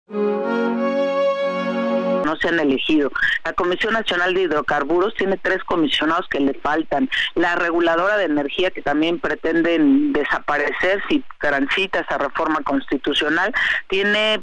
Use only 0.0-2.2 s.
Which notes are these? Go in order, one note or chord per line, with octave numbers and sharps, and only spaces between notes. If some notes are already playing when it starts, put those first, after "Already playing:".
F#3 G#3 C#4 G#4
A#3 A#4
C#4 C#5
F#3 A#3 C#4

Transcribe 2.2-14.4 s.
no se han elegido. La Comisión Nacional de Hidrocarburos tiene tres comisionados que le faltan. La reguladora de energía que también pretenden desaparecer si transita esa reforma constitucional tiene